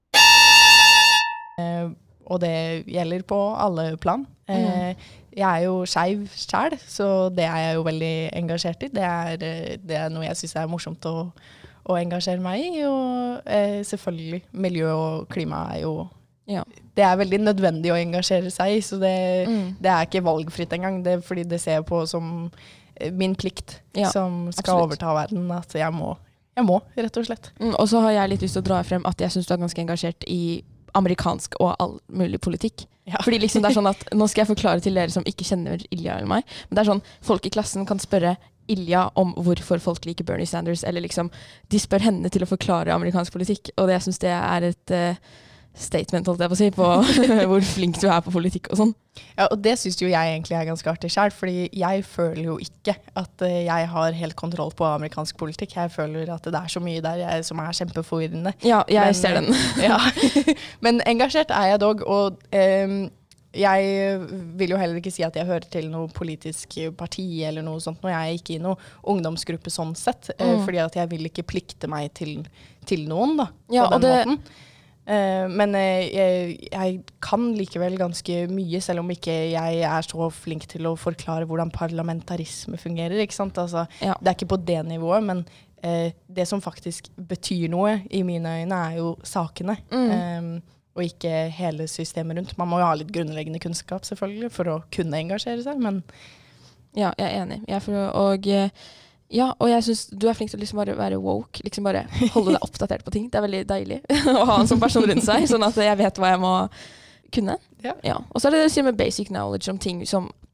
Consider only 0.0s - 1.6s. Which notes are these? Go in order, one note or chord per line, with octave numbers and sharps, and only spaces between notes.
A5 A#5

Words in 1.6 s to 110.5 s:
og det gjelder på alle plan. Mm. Jeg er jo skeiv sjæl, så det er jeg jo veldig engasjert i. Det er, eh, det er noe jeg syns er morsomt å, å, engasjere meg i. Og eh, selvfølgelig, miljø og klima er jo ja. Det er veldig nødvendig å engasjere seg i, så det, mm. det er ikke valgfritt engang. Det er fordi det ser jeg på som eh, min plikt ja, som skal absolutt. overta verden. At jeg må, jeg må rett og slett. Mm, og så har jeg litt lyst til å dra frem at jeg syns du er ganske engasjert i amerikansk og all mulig politikk. Ja. Fordi liksom det er sånn at, Nå skal jeg forklare til dere som ikke kjenner Ilja eller meg. Men det er sånn, Folk i klassen kan spørre Ilja om hvorfor folk liker Bernie Sanders. Eller liksom, de spør henne til å forklare amerikansk politikk. Og det, jeg syns det er et uh, statement holdt jeg på å si, på hvor flink du er på politikk og sånn. Ja, og det syns jo jeg egentlig er ganske artig sjøl, fordi jeg føler jo ikke at eh, jeg har helt kontroll på amerikansk politikk. Jeg føler at det er så mye der jeg, som er kjempeforvirrende. Ja, jeg Men, ser den. ja. Men engasjert er jeg dog, og um, jeg vil jo heller ikke si at jeg hører til noe politisk parti eller noe sånt. Når jeg er ikke i noe ungdomsgruppe sånn sett, eh, mm. fordi at jeg vil ikke plikte meg til, til noen, da. Ja, på den det, måten. Uh, men uh, jeg, jeg, kan likevel ganske mye, selv om ikke jeg er så flink til å forklare hvordan parlamentarisme fungerer. ikke sant? Altså, ja. Det er ikke på det nivået, men uh, det som faktisk betyr noe, i mine øyne, er jo sakene. Mm. Um, og ikke hele systemet rundt. Man må jo ha litt grunnleggende kunnskap selvfølgelig for å kunne engasjere seg, men Ja, jeg er enig. Jeg for, og ja, og jeg syns du er flink til å liksom bare være woke. Liksom bare holde deg oppdatert på ting. Det er veldig deilig å ha en sånn person rundt seg, sånn at jeg vet hva jeg må kunne. Ja. ja. Og så er det det du sier med basic knowledge om ting som